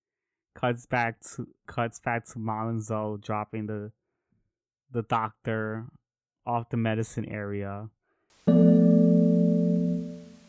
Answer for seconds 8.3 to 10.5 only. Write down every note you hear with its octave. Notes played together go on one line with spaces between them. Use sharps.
F3 A3 B3 A4 D5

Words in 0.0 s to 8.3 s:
cuts back to cuts back to Mal and Zoe dropping the the doctor off the medicine area